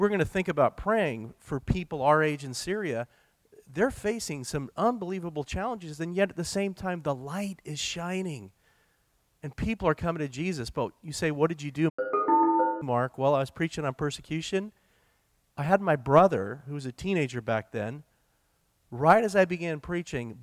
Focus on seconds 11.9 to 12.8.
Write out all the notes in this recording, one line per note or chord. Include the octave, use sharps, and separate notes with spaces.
C5
A4
E4
E4
C5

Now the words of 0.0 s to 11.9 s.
we're going to think about praying for people our age in Syria, they're facing some unbelievable challenges, and yet at the same time, the light is shining. And people are coming to Jesus. But you say, What did you do,